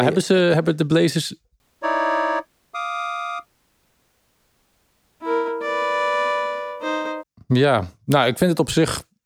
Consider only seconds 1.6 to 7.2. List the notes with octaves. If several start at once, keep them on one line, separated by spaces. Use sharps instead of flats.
D#4 E4 C#5 D5
F5 D6 D#6
E4 A#4
B4 D5
D#4 C5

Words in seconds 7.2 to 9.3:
Ja, nou, ik vind het op zich...